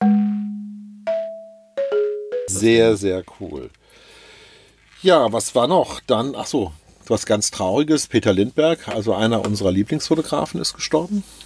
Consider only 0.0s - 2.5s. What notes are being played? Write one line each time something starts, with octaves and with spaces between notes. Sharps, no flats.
G#3
E5
C#5
G#4
B4